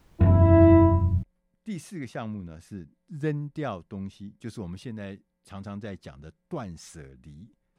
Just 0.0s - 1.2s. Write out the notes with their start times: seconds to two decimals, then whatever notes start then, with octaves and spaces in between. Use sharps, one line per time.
0.21 E1 F#2 E4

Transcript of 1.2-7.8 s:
第四个项目呢，是扔掉东西，就是我们现在。常常在讲的断舍离，